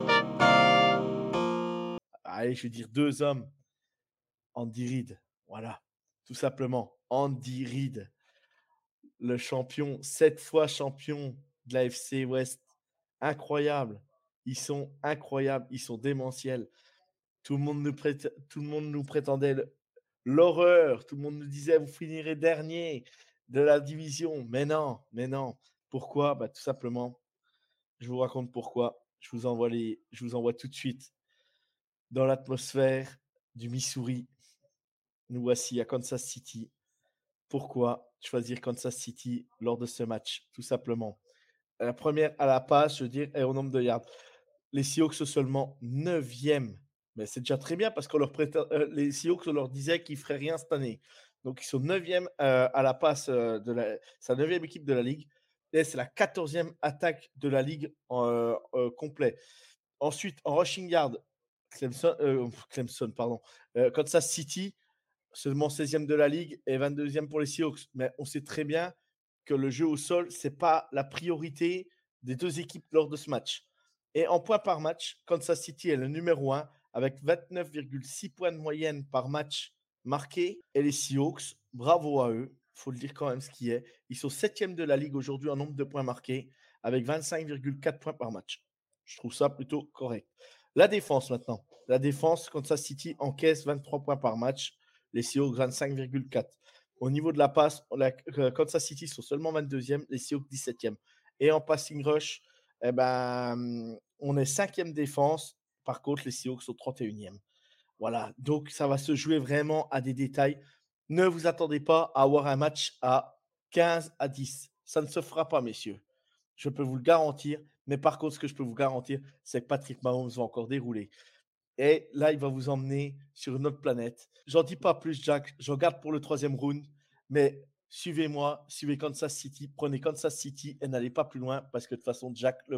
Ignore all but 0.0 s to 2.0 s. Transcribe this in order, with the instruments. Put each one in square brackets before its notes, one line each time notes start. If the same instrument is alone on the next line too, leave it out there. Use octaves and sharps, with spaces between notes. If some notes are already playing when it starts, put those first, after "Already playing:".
Already playing: [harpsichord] C2 C3 D#3 A#3 D#4
[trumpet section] A#4 D5
[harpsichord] C2 C3 D#3 A#3 D#4 [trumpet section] D5 F5
[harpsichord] F3 A#3